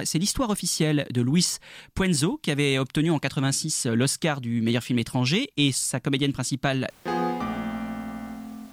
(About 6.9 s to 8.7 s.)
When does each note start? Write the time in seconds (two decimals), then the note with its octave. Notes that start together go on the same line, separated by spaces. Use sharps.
7.05 F3 B3 G#4
7.40 A#1 A3 C4 D6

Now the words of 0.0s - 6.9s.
C'est l'histoire officielle de Luis Puenzo qui avait obtenu en 86 l'Oscar du meilleur film étranger et sa comédienne principale